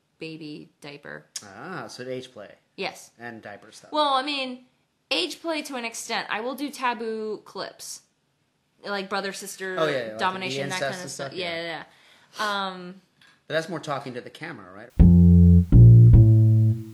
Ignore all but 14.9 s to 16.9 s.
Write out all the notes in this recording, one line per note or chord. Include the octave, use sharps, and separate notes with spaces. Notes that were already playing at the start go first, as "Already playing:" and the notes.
F2
A#1
A2